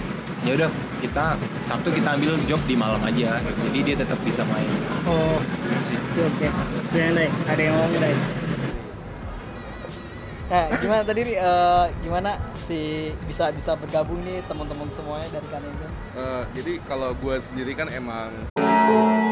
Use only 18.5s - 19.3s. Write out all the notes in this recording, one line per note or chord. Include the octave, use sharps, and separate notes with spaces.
F#2 A3
A3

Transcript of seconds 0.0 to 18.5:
ya udah kita Sabtu kita ambil job di malam aja jadi dia tetap bisa main Oh, oke oke. Gimana deh? Ada yang ngomong deh? Nah, gimana tadi? Eh, gimana si bisa bisa bergabung nih teman-teman semuanya dari Kanengken? Eh, jadi kalau gue sendiri kan emang